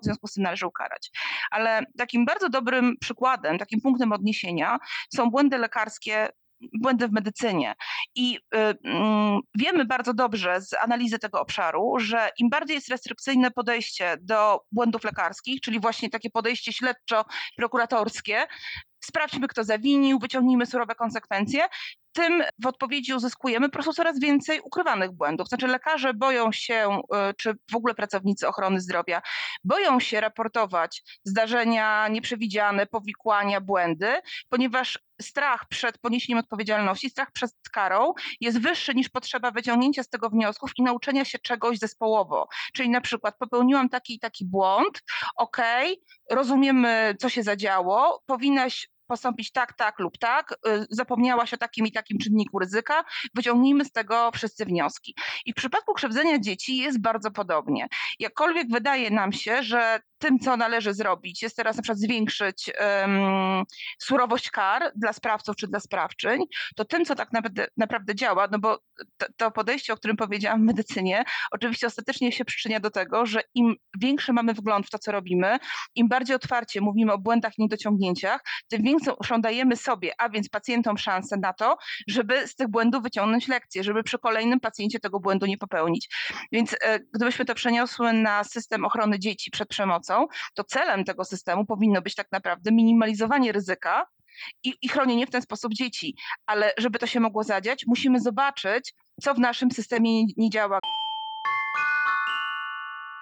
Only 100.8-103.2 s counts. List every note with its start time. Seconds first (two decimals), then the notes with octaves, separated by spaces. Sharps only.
100.83 A5 G7
101.45 C#6 A6 C7
101.74 D6 F#6 D#7
102.06 C#6 E6 A6
102.27 F7 F#7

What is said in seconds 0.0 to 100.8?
związku z tym należy ukarać. Ale takim bardzo dobrym przykładem, takim punktem odniesienia są błędy lekarskie błędy w medycynie. I y, y, wiemy bardzo dobrze z analizy tego obszaru, że im bardziej jest restrykcyjne podejście do błędów lekarskich, czyli właśnie takie podejście śledczo-prokuratorskie, sprawdźmy, kto zawinił, wyciągnijmy surowe konsekwencje, tym w odpowiedzi uzyskujemy po prostu coraz więcej ukrywanych błędów. Znaczy lekarze boją się, y, czy w ogóle pracownicy ochrony zdrowia, boją się raportować zdarzenia nieprzewidziane, powikłania, błędy, ponieważ strach przed poniesieniem odpowiedzialności, strach przed karą jest wyższy niż potrzeba wyciągnięcia z tego wniosków i nauczenia się czegoś zespołowo. Czyli na przykład popełniłam taki i taki błąd, okay, rozumiemy, co się zadziało, powinnaś postąpić tak, tak lub tak, y, zapomniałaś o takim i takim czynniku ryzyka, wyciągnijmy z tego wszyscy wnioski. I w przypadku krzywdzenia dzieci jest bardzo podobnie. Jakkolwiek wydaje nam się, że tym, co należy zrobić, jest teraz na przykład zwiększyć um, surowość kar dla sprawców czy dla sprawczyń, to tym, co tak naprawdę, naprawdę działa, no bo to, to, podejście, o którym powiedziałam w medycynie, oczywiście ostatecznie się przyczynia do tego, że im większy mamy wgląd w to, co robimy, im bardziej otwarcie mówimy o błędach i niedociągnięciach, tym większą dajemy sobie, a więc pacjentom szansę na to, żeby z tych błędów wyciągnąć lekcje, żeby przy kolejnym pacjencie tego błędu nie popełnić. Więc e, gdybyśmy to przeniosły na system ochrony dzieci przed przemocą, to celem tego systemu powinno być tak naprawdę minimalizowanie ryzyka i, i chronienie w ten sposób dzieci. Ale żeby to się mogło zadziać, musimy zobaczyć, co w naszym systemie nie, nie, działa,